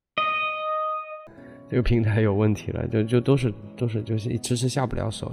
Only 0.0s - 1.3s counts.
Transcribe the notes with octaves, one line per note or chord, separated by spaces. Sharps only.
D#5